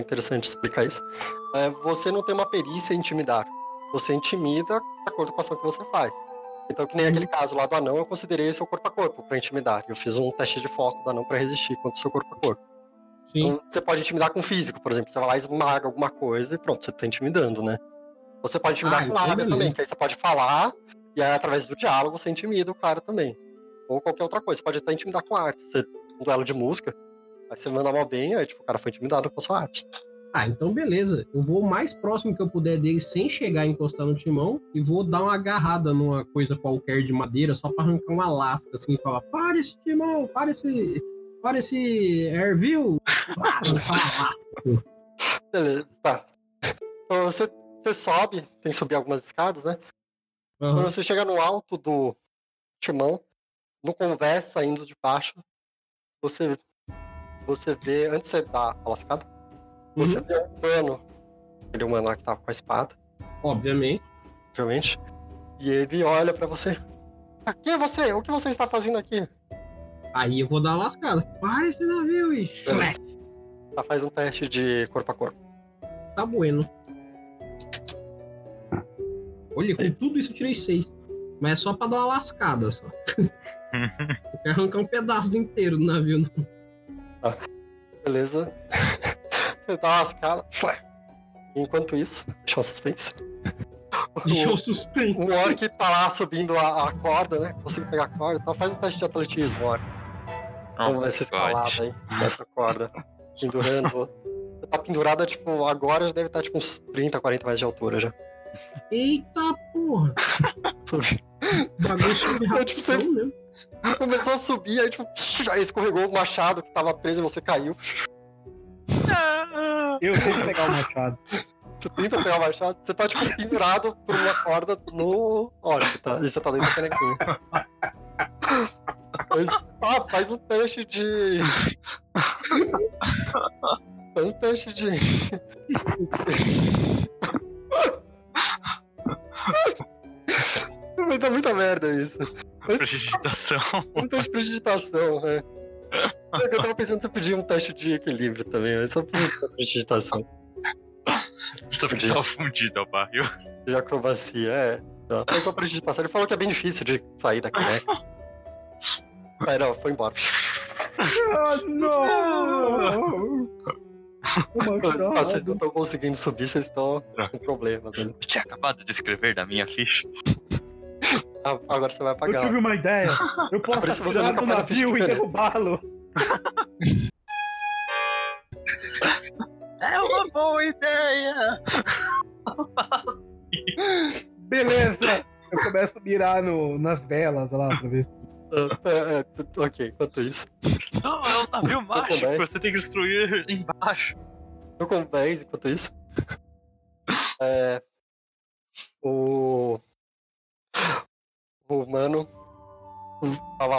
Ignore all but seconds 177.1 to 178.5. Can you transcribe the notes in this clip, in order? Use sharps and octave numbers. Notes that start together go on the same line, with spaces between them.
G#5
G#4 A#4 C5 D5 G#5 A#5